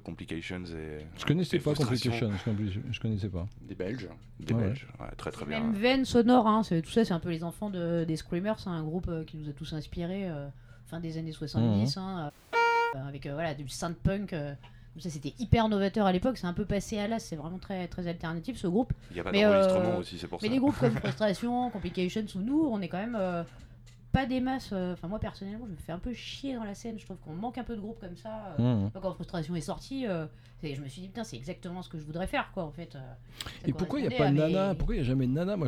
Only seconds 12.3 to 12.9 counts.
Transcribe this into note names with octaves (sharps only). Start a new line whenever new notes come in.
A#4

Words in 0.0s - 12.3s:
Complications et. Je connaissais et pas. Complications, je connaissais pas. Des Belges. Des Ouais. Belges, ouais, très très bien. Même veine sonore, hein, tout ça, c'est un peu les enfants de, des Screamers, hein, un groupe euh, qui nous a tous inspirés euh, fin des années 70, Mhm. hein,